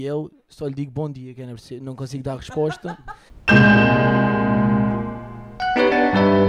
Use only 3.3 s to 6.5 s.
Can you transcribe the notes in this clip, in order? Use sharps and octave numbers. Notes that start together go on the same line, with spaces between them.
C2 A#2 G#3 G6 E7
F#5 F#6
B3 D#4 G4 B4 C#5
D4 F#5 A6
G2 G3 B4 E5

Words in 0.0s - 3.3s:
eu só lhe digo bom dia, que eu não consigo dar resposta.